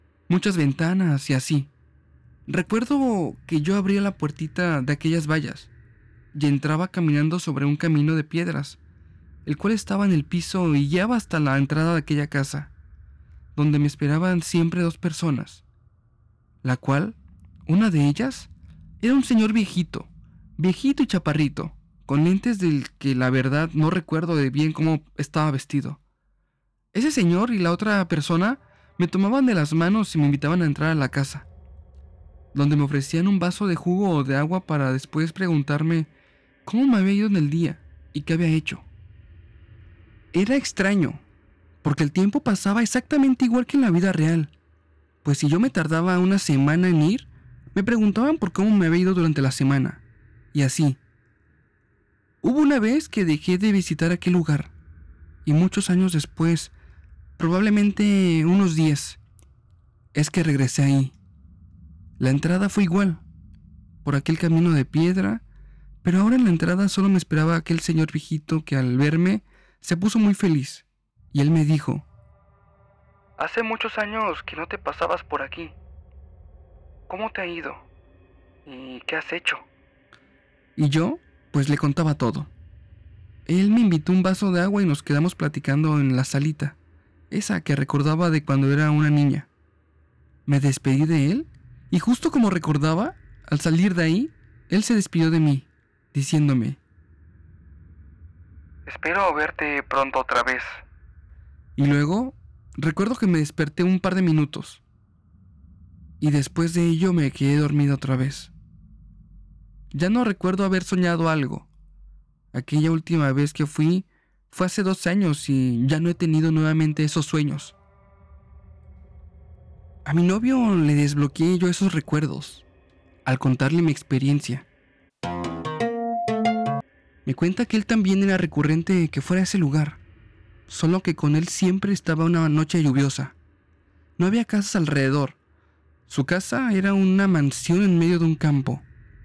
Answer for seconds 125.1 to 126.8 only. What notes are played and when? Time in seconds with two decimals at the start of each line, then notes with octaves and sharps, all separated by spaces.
125.23 F2
125.44 E2
125.65 D#3
125.80 A#3
126.28 A3
126.45 F5
126.66 C#3